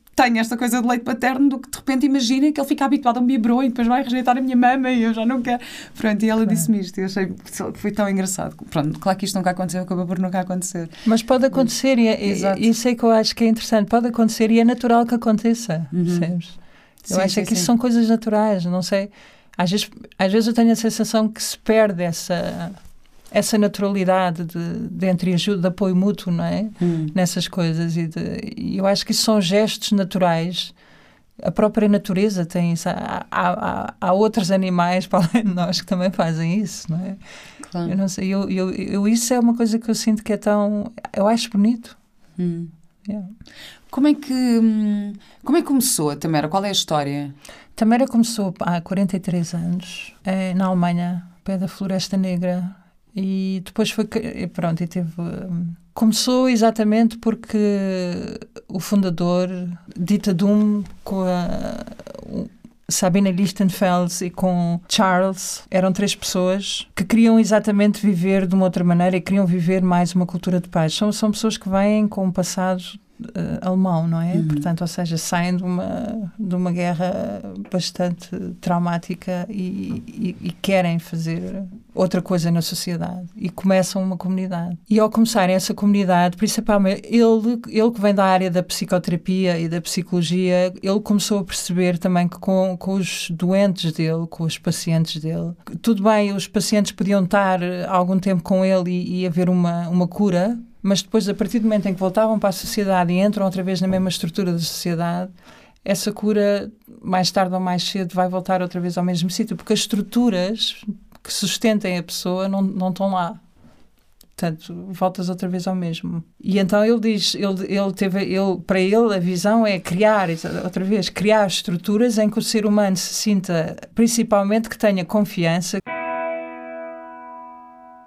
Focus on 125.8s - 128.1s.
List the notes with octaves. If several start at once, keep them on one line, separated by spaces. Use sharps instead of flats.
B3 E4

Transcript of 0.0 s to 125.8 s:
tenha esta coisa de leite paterno do que de repente imagina que ele fica habituado a um biberon e depois vai rejeitar a minha mama e eu já não quero. Pronto, e ela disse-me isto e eu achei que foi tão engraçado. Pronto, claro que isto nunca aconteceu, acabou por nunca acontecer. Mas pode acontecer, e, é- e isso é que eu acho que é interessante. Pode acontecer e é natural que aconteça, Uhum. percebes? Eu Sim, acho sim, é que isso sim. são coisas naturais, não sei. Às vezes, às vezes eu tenho a sensação que se perde essa, essa naturalidade de, de entreajuda, de apoio mútuo, não é? Hum. Nessas coisas. E, de- e eu acho que isso são gestos naturais. A própria natureza tem isso. Há, há, há- há outros animais, para além de nós, que também fazem isso, não é? Claro. Eu não sei, eu, eu, eu, isso é uma coisa que eu sinto que é tão. Eu acho bonito. Hum. Yeah. Como é que hum, como é que começou a Tamara? Qual é a história? Tamara começou há 43 anos, eh, na Alemanha, pé da Floresta Negra, e depois foi. Pronto, e teve. hum, Começou exatamente porque o fundador, Dita Dum, com a. Sabina Lichtenfels e com Charles eram três pessoas que queriam exatamente viver de uma outra maneira e queriam viver mais uma cultura de paz. São, são pessoas que vêm com um passado eh, alemão, não é? Uhum. Portanto, ou seja, saem de uma, de uma guerra bastante traumática e, e- e querem fazer outra coisa na sociedade e começam uma comunidade. E ao começarem essa comunidade, principalmente ele, ele que vem da área da psicoterapia e da psicologia, ele começou a perceber também que com, com os doentes dele, com os pacientes dele, tudo bem, os pacientes podiam estar eh, algum tempo com ele e, e haver uma, uma cura, mas depois, a partir do momento em que voltavam para a sociedade e entram outra vez na mesma estrutura da sociedade, essa cura, mais tarde ou mais cedo, vai voltar outra vez ao mesmo sítio, porque as estruturas que sustentem a pessoa não, não estão lá. Portanto, voltas outra vez ao mesmo. E então ele diz, ele, ele teve, ele, para ele a visão é criar, outra vez, criar estruturas em que o ser humano se sinta, principalmente que tenha confiança,